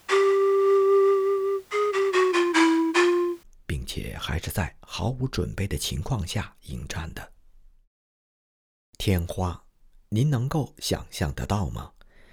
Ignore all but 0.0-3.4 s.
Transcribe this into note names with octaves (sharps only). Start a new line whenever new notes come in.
G4
G#4
G4
F#4
F4
E4
F4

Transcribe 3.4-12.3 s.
并且还是在毫无准备的情况下迎战的。天花，您能够想象得到吗？